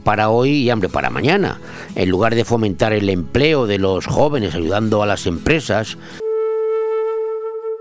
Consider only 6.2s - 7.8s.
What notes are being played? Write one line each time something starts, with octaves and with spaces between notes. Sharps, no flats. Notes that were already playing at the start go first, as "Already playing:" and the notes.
Already playing: A4